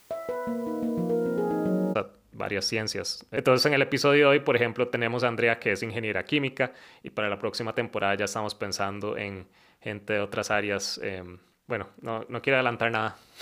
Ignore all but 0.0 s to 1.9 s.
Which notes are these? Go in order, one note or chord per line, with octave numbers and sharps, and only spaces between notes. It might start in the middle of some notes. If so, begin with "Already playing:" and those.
E5
B4
A#3
D#4
A#3
F3
A#4
C4
G#4
D#4
F#3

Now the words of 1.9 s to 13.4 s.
a varias ciencias. Entonces en el episodio de hoy, por ejemplo, tenemos a Andrea que es ingeniera química y para la próxima temporada ya estamos pensando en gente de otras áreas. Em, bueno, no, no quiero adelantar nada,